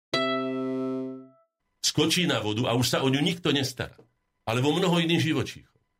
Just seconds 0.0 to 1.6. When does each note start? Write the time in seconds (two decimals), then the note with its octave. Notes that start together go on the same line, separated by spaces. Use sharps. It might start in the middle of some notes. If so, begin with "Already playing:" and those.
0.14 C3 E5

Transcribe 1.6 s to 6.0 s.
skočí na vodu a už sa o ňu nikto nestará. Alebo mnoho iných živočíchov.